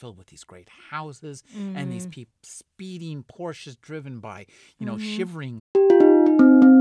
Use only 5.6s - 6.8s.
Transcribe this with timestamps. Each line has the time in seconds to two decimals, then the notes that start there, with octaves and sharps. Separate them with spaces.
5.75 G4
5.90 F4
6.00 D#4
6.26 D#4
6.39 C4
6.62 C4